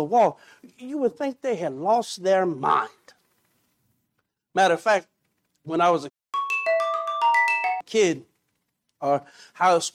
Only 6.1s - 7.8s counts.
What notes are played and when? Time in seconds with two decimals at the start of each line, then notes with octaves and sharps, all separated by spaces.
6.34 C#6
6.50 E7
6.66 E5
6.80 D6
6.94 D#6
7.07 D6
7.22 A#5
7.34 B6
7.48 E7
7.64 F#5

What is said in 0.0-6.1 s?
wall, you would think they had lost their mind. Matter of fact, when I was a